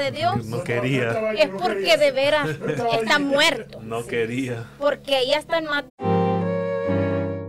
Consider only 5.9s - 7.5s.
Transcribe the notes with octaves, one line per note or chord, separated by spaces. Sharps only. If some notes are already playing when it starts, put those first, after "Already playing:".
G#2 F3 C4 G4 A#4
A#4 C#5
G2 E3 G3 C#4